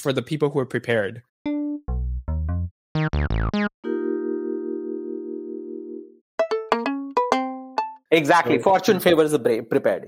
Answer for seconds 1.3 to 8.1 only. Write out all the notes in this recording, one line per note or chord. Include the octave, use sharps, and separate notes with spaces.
D4
B1
D#2
F2
D#3
D2
A1
G#3
A#3 D#4 F4 G4 A#4
E5
A4
A#3
C#4
B4
C4
A5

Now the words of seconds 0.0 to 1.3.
for the people who are prepared.